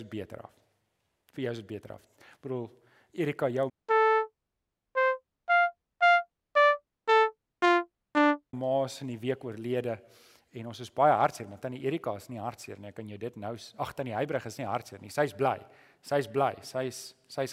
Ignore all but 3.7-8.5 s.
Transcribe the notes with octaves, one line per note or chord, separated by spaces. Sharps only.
A4
C5
F5
F5
D5
A4
F4
D4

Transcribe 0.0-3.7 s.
dit beter af. Vir jou is dit beter af. Bedoel, Erika, jou